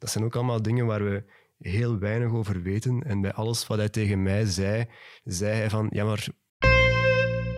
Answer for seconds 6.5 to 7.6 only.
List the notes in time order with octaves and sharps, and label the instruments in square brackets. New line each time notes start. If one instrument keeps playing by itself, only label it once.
[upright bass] A#1 [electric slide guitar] C5